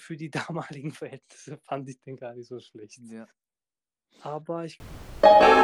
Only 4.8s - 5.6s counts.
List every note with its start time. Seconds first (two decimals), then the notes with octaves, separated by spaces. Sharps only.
5.23 D#5 G#5
5.41 C4 F#4 G4 A4 G#5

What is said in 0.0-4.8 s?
für die damaligen Verhältnisse fand ich den gar nicht so schlecht. ja. Aber ich